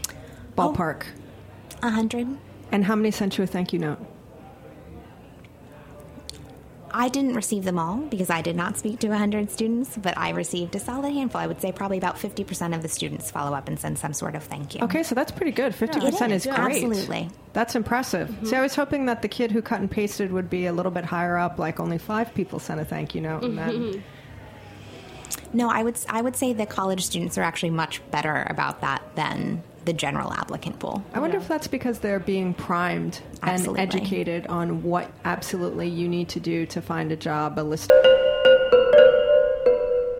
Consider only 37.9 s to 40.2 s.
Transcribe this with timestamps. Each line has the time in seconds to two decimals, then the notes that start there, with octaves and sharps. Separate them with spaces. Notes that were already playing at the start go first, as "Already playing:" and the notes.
Already playing: C5 D5
38.04 C5
38.45 C5
38.72 B4
38.93 D5
38.98 C5
39.66 B4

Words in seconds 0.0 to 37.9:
Ballpark. A hundred. And how many sent you a thank you note? I didn't receive them all because I did not speak to 100 students, but I received a solid handful. I would say probably about 50% of the students follow up and send some sort of thank you. Okay, so that's pretty good. Fifty It percent is, is yeah. great. Absolutely. That's impressive. Mm-hmm. See, I was hoping that the kid who cut and pasted would be a little bit higher up, like only five people sent a thank you note, and then mm-hmm. No, I would I would say that college students are actually much better about that than the general applicant pool. I wonder if that's because they're being primed Absolutely. and educated on what absolutely you need to do to find a job, a list